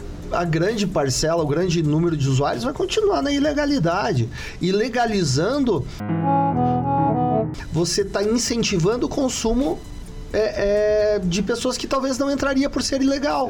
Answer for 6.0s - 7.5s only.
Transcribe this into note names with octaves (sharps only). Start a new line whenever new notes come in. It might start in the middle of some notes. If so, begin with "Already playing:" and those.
Already playing: G#2
E3
C#4
E1 B3
C#4
D#3
A3
B3
A3